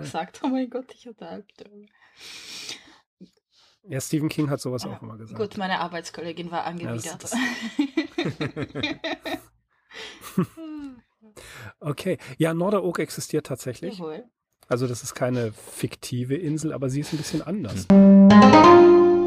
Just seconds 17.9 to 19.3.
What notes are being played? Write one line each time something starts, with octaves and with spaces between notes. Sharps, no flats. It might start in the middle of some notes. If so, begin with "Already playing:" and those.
Already playing: G3
G#3
C4
D#4
F4